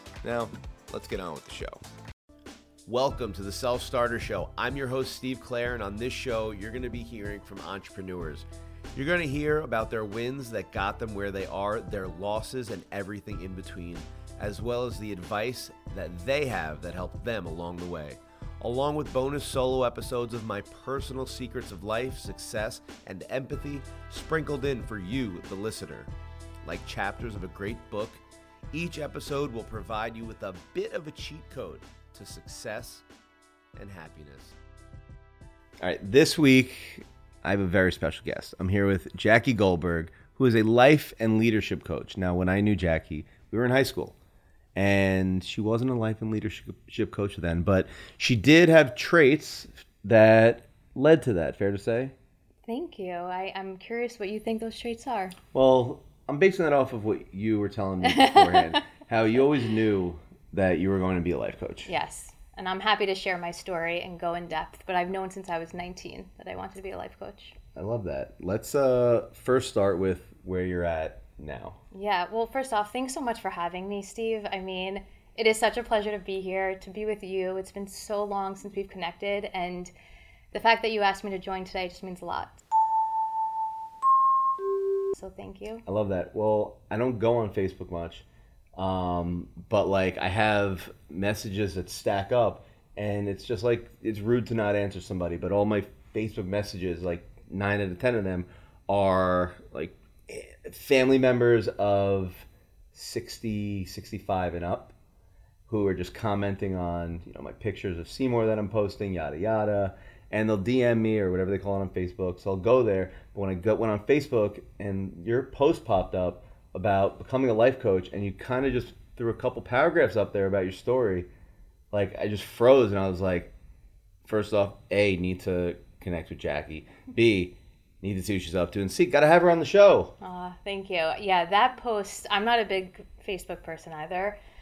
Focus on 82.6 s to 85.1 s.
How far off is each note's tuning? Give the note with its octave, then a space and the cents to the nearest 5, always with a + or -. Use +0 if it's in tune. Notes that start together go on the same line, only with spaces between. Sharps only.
A5 +10
C6 +35
G4 -5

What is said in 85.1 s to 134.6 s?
So thank you. I love that. Well, I don't go on Facebook much, um, but like I have messages that stack up and it's just like it's rude to not answer somebody but all my facebook messages like nine out of ten of them are like family members of 60 65 and up who are just commenting on you know my pictures of seymour that i'm posting yada yada. And they'll dm me or whatever they call it on facebook. So i'll go there. But when i go, went on facebook and your post popped up about becoming a life coach and you kind of just threw a couple paragraphs up there about your story like I just froze and I was like, first off, A, need to connect with Jackie. B, need to see what she's up to. And C, gotta have her on the show. Aw, thank you. Yeah, that post, I'm not a big Facebook person either.